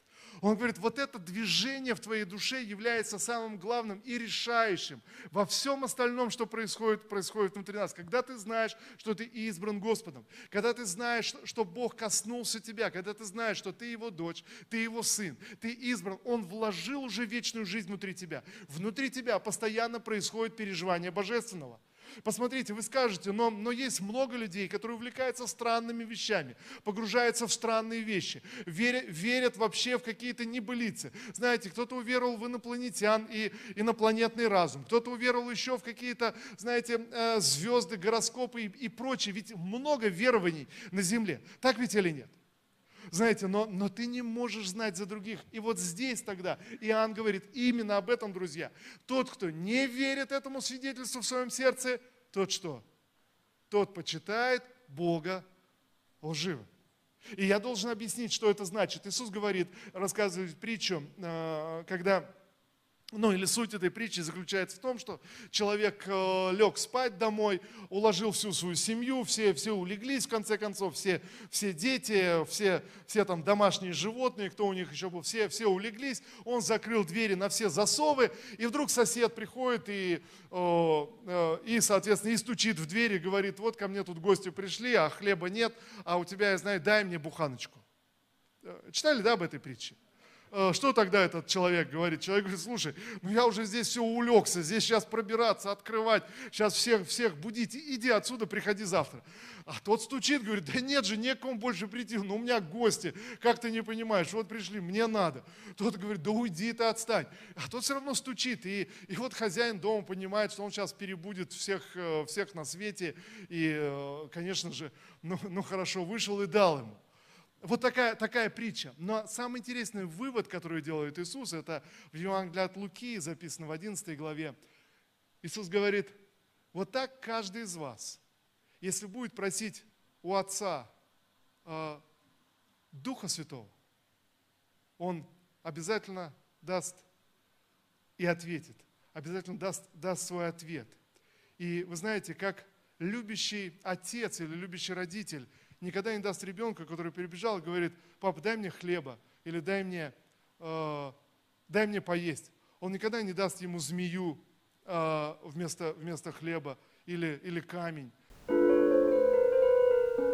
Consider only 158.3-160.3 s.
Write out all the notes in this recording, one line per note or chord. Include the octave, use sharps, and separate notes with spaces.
A3 D4 F4 A4 B4
C#5
C5
C5
B4
A#4
C5
B4
A#4
C#4 B4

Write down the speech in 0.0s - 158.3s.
Он говорит, вот это движение в твоей душе является самым главным и решающим во всем остальном, что происходит, происходит внутри нас. Когда ты знаешь, что ты избран Господом, когда ты знаешь, что Бог коснулся тебя, когда ты знаешь, что ты его дочь, ты его сын, ты избран, Он вложил уже вечную жизнь внутри тебя. Внутри тебя постоянно происходит переживание божественного– Посмотрите, вы скажете, но, но есть много людей, которые увлекаются странными вещами, погружаются в странные вещи, верят, верят вообще в какие-то небылицы. Знаете, кто-то уверовал в инопланетян и инопланетный разум, кто-то уверовал еще в какие-то, знаете, э, звезды, гороскопы и, и прочее. Ведь много верований на Земле. Так ведь или нет? Знаете, но, но ты не можешь знать за других. И вот здесь тогда Иоанн говорит именно об этом, друзья. Тот, кто не верит этому свидетельству в своем сердце, тот что? Тот почитает Бога лживым. И я должен объяснить, что это значит. Иисус говорит, рассказывает притчу, э, когда ну или суть этой притчи заключается в том, что человек э, лег спать домой, уложил всю свою семью, все, все улеглись в конце концов, все, все дети, все, все там домашние животные, кто у них еще был, все, все улеглись, он закрыл двери на все засовы, и вдруг сосед приходит и, э, э, и соответственно, и стучит в дверь и говорит, вот ко мне тут гости пришли, а хлеба нет, а у тебя, я знаю, дай мне буханочку. Э, читали, да, об этой притче? Э, что тогда этот человек говорит? Человек говорит, слушай, ну я уже здесь все улегся, здесь сейчас пробираться, открывать, сейчас всех, всех будить, иди отсюда, приходи завтра. А тот стучит, говорит, да нет же, некому больше прийти, ну у меня гости, как ты не понимаешь, вот пришли, мне надо. Тот говорит, да уйди ты, отстань. А тот все равно стучит, и, и вот хозяин дома понимает, что он сейчас перебудет всех, э, всех на свете, и, э, конечно же, ну, ну хорошо, вышел и дал ему. Вот такая, такая притча. Но самый интересный вывод, который делает Иисус, это в Евангелии от Луки, записано в 11 главе. Иисус говорит, вот так каждый из вас, если будет просить у Отца э, Духа Святого, Он обязательно даст и ответит, обязательно даст, даст свой ответ. И вы знаете, как любящий отец или любящий родитель никогда не даст ребенка, который перебежал и говорит, папа, дай мне хлеба или дай мне, э, дай мне поесть. Он никогда не даст ему змею э, вместо, вместо хлеба или, или камень.